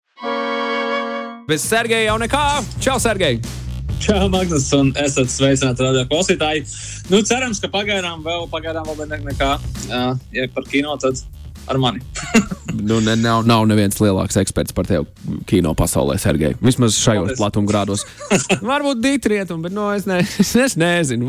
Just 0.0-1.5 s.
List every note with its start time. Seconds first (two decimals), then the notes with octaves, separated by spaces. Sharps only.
0.23 A#3 C#4 A#4 C#5 B5 C#6 G6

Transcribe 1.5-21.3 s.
Bez Sergeja jau nekā. Čau, Sergej! Čau, Magnus, un esat sveicināti radio klausītāji. Nu, cerams, ka pagaidām vēl, pagaidām vēl ne, nekā. Uh, ja par kino, tad ar mani. nu, ne, nav, nav neviens lielāks eksperts par tevi kino pasaulē, Sergei. Vismaz šajos platumgrādos. varbūt dītrietum, bet no, es, ne, es nezinu.